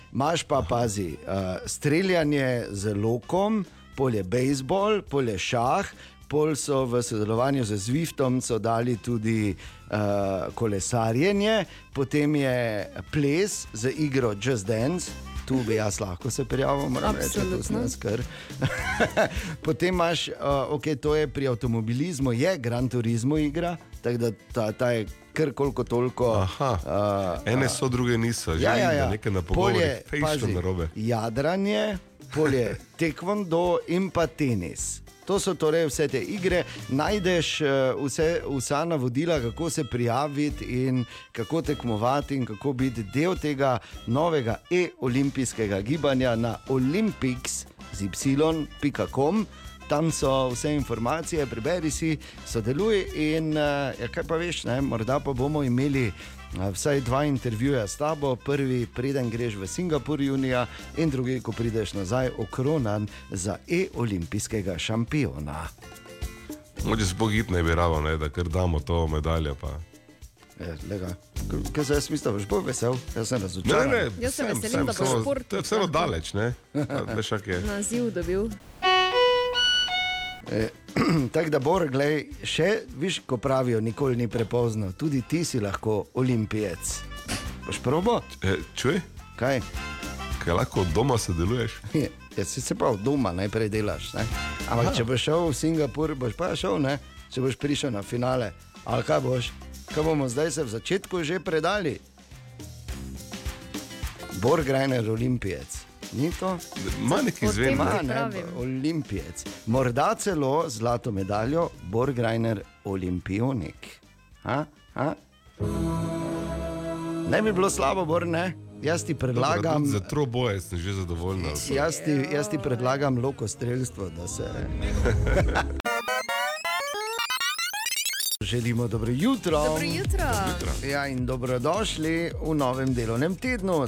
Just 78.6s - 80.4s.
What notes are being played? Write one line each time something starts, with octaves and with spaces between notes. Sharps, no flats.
F#4
B4
F#6
F#5